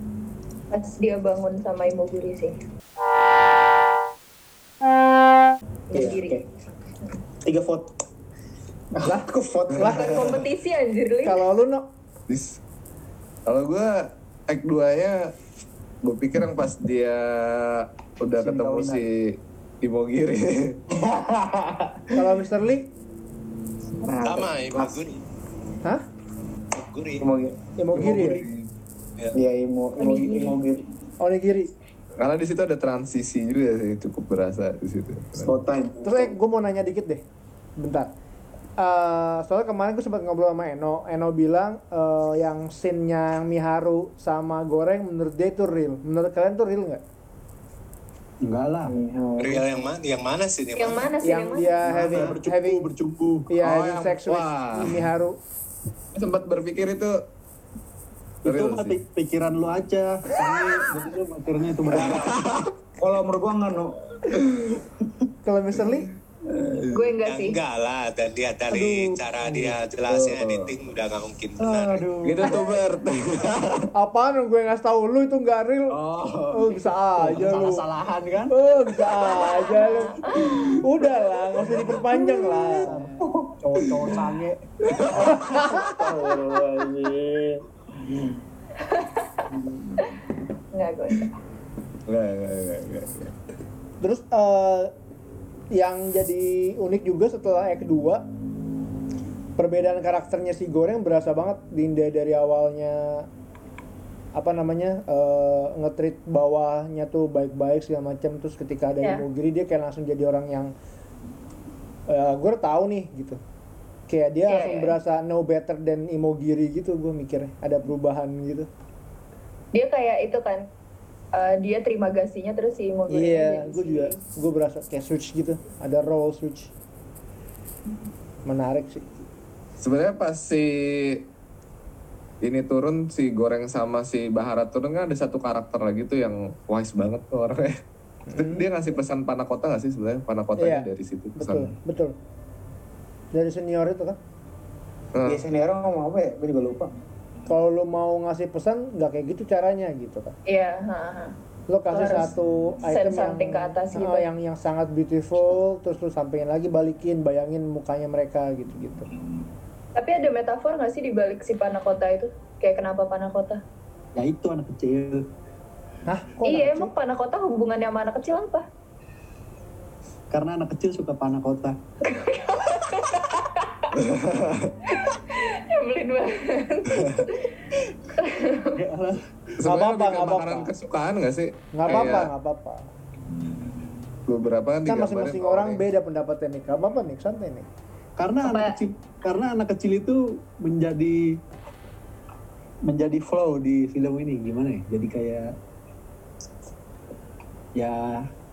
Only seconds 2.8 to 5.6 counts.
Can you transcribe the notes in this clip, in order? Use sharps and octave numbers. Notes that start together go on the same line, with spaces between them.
A#4 D5 F#5 G5 A5 B5
C4 G5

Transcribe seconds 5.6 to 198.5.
Iya, Imogiri. oke. Tiga vote. Lah, aku vote Lah. Kompetisi anjir, Lin. kalau lu no. Kalau gue act 2 nya gue pikir yang pas dia udah Si ketemu si Imogiri. kalau Mr. Lee, Nah, Sama, pas- Imoguri. hah? Imoguri. Imogiri. Imogiri ya? Iya, Imo, Imogiri. Imogiri. Onigiri. Karena di situ ada transisi juga sih cukup berasa di situ. Spot time. Terus eh, gue mau nanya dikit deh, bentar. Eh, soalnya kemarin gue sempat ngobrol sama Eno, Eno bilang eh, yang scene-nya Miharu sama Goreng menurut dia itu real. Menurut kalian tuh real nggak? enggak lah Real yang mana? Yang mana sih? Yang mana sih? Yang dia having, bercumbu having, bercumbu iya Oh, having yang- sex with. Miharu. Sempat berpikir itu itu mah pikiran lu aja Soalnya jadi lu mikirnya itu benar Kalau menurut gua enggak no. Kalau Mr. Lee, Gue enggak Ya, sih. enggak lah, dan dia dari cara dia jelasin editing udah nggak mungkin benar. aduh Gitu tuh Bert. apaan gue ngasih tahu lu itu nggak real? oh Oh, bisa aja lu. salah-salahan kan Oh, bisa aja lu. Udah lah, nggak usah diperpanjang lah. cowok-cowok sange Enggak gue. Terus eh, yang jadi unik juga setelah Act 2 perbedaan karakternya si Goreng berasa banget Dinda dari awalnya apa namanya eh, nge-treat bawahnya tuh baik-baik segala macam terus ketika ada Ya. Imogiri dia kayak langsung jadi orang yang eh gue tahu nih gitu kayak dia Iya, langsung iya. berasa no better than Imogiri gitu gue mikirnya ada perubahan gitu Dia kayak itu kan. eh, dia terima gasinya terus si Imogiri. Iya, jadi gue juga gue berasa kayak switch gitu, ada role switch. Menarik sih. Sebenarnya pas si ini turun si goreng sama si Bahara turun kan ada satu karakter lagi tuh yang wise banget tuh orangnya. Dia ngasih pesan panakota gak sih sebenarnya panakotanya Hmm. Iya, dari situ Betul, pesan. betul. Dari senior itu kan. Nah, Dia senior ngomong apa ya? Gue juga lupa. Kalau lu mau ngasih pesan nggak kayak gitu caranya gitu kan. Iya. Lo kasih harus satu item yang ke atas oh, gitu. yang yang sangat beautiful, terus lu sampein lagi balikin, bayangin mukanya mereka gitu-gitu. Tapi ada metafor nggak sih di balik si panakota itu? Kayak kenapa panakota? ya itu anak kecil Hah? Kok iya, anak emang panakota hubungannya sama anak kecil apa? Karena anak kecil suka panah kota. Nyebelin banget. Sebenarnya apa-apa, nggak makanan apa-apa. kesukaan nggak sih? nggak apa-apa nggak apa-apa. Beberapa kan kan digambarin masing-masing orang nih, beda pendapatnya nih. Nggak apa-apa nih santai nih. Karena anak kecil karena anak kecil itu menjadi menjadi flow di film ini. Gimana ya? Jadi kayak ya